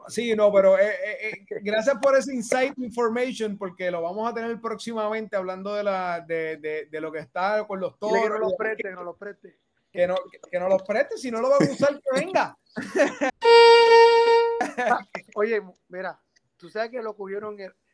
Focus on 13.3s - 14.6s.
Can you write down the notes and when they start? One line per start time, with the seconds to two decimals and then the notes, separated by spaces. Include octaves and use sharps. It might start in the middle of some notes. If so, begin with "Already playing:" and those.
13.44 A#4
13.90 A#4